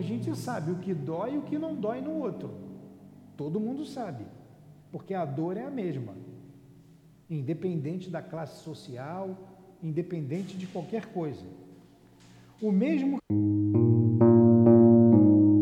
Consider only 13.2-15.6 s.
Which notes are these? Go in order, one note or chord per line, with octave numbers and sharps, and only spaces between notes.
G#2
A#2
A#2
A#2
G#2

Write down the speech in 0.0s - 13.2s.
a gente sabe o que dói e o que não dói no outro. Todo mundo sabe porque a dor é a mesma, independente da classe social, independente de qualquer coisa. O mesmo